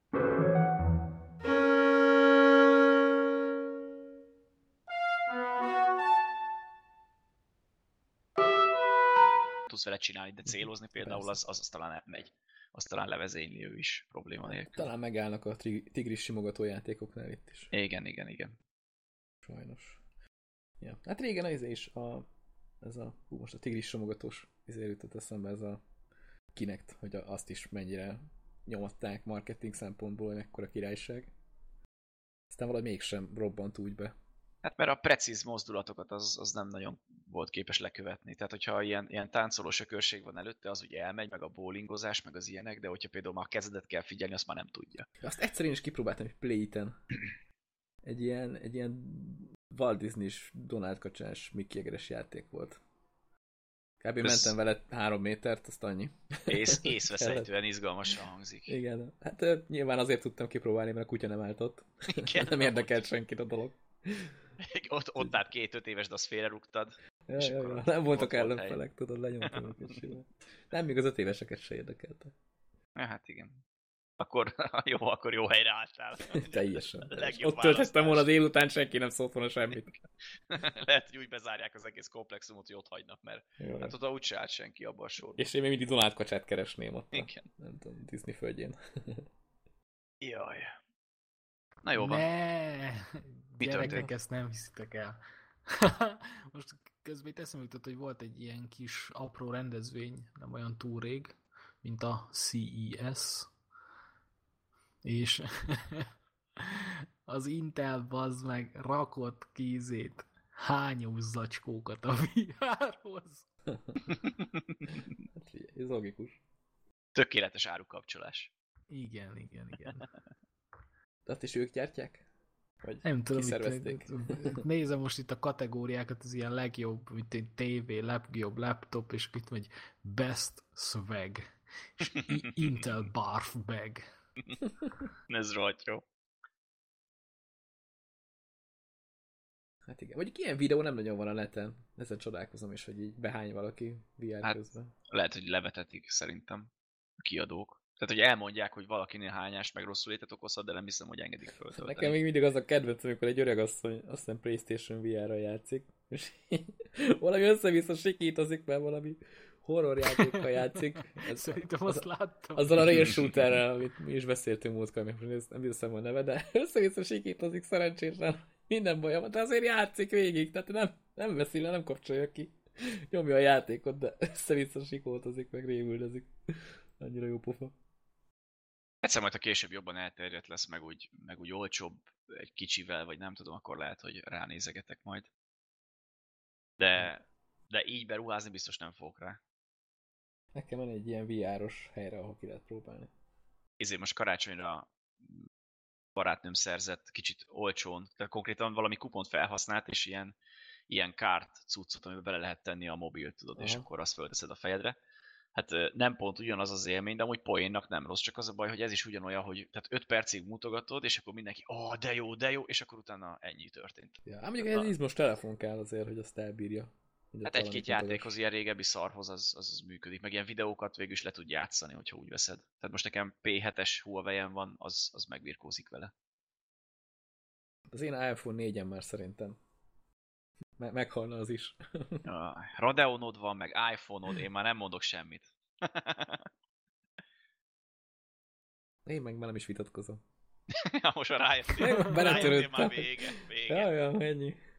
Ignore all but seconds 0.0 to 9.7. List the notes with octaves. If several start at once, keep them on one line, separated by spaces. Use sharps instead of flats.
C#4 F#4 G4 A4 B4 C5
E3 C#5
F#5
E2
C#4 A#4
F5
B3
F#4
A5
G4 E5
B4
A#5